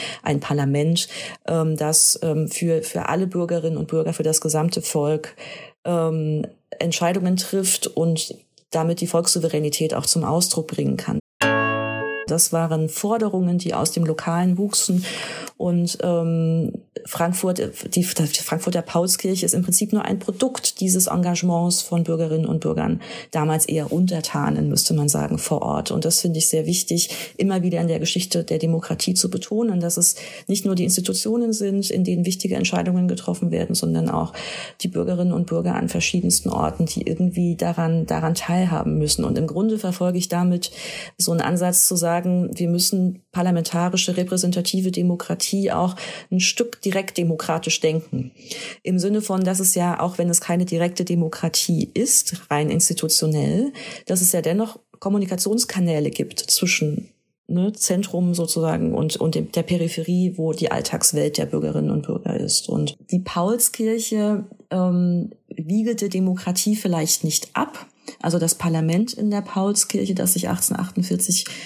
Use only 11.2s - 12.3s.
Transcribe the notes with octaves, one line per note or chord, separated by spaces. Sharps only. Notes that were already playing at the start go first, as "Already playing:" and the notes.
A2 C#4 C#5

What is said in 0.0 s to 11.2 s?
ein Parlament, ähm, das ähm, für, für alle Bürgerinnen und Bürger, für das gesamte Volk ähm, Entscheidungen trifft und damit die Volkssouveränität auch zum Ausdruck bringen kann.